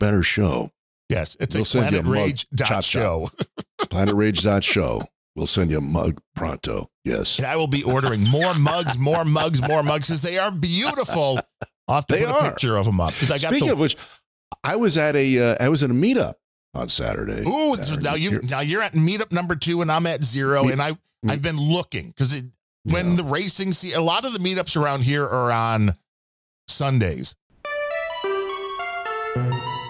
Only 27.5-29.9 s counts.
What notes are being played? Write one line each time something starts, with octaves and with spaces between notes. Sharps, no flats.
D5
E5
B5
G4
C#6
F5
A4
B2
A#5
B5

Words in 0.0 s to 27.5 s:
better show. Yes, it's We'll a send you a Planet. Rage dot show. PlanetRage.show. We'll send you a mug pronto. Yes. And I will be ordering more mugs, more mugs, more mugs because they are beautiful. I'll have to They put a picture of them up because I got Speaking the. of which, I was at a uh, I was at a meetup on Saturday. Ooh, Darren, now you you're- now you're at meetup number two and I'm at zero, Me- and I I've been looking because when the racing see a lot of the meetups around here are on Sundays,